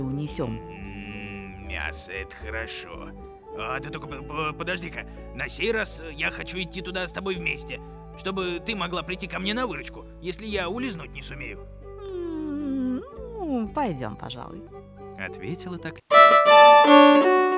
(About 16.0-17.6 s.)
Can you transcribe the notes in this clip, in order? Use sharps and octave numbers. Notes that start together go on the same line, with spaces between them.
D5 E5
D5 A5
D4 C#5
F#4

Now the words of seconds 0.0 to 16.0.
унесем. М, Мясо это хорошо. А, ты только подожди-ка, на сей раз э, я хочу идти туда с тобой вместе, чтобы ты могла прийти ко мне на выручку, если я улизнуть не сумею. Ну, пойдем, пожалуй. Ответила так